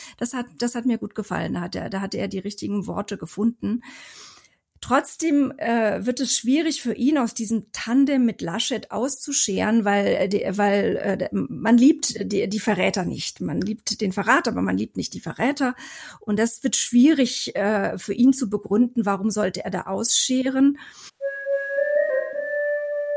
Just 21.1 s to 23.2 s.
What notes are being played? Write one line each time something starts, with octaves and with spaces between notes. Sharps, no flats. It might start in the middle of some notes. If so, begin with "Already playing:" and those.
C#5
C#5
D5
D#5
C5
C#5
D5
D5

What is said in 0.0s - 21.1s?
Das hat, das hat mir gut gefallen. Da hat er, da hat er die richtigen Worte gefunden. Trotzdem äh, wird es schwierig für ihn, aus diesem Tandem mit Laschet auszuscheren, weil, äh, weil äh, man liebt die, die Verräter nicht. Man liebt den Verrat, aber man liebt nicht die Verräter. Und das wird schwierig äh, für ihn zu begründen, warum sollte er da ausscheren.